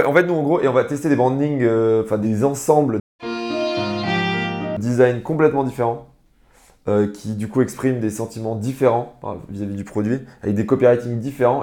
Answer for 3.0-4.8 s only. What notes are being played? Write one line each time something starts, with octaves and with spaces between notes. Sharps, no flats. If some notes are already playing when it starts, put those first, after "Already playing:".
A#3 F4
D#4
G#2
F3 G4
A#3
D#4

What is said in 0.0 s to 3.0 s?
En fait, nous, en gros, et on va tester des brandings, euh, enfin des ensembles